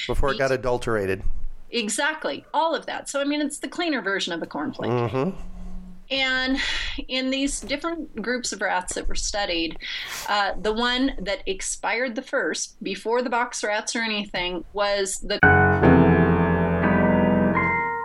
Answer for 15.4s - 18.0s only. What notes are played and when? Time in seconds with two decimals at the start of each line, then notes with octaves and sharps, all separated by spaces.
15.43 F#1 F#5
15.82 F1 E2 C3
16.83 G3 B3 D#4
17.55 A#4 C6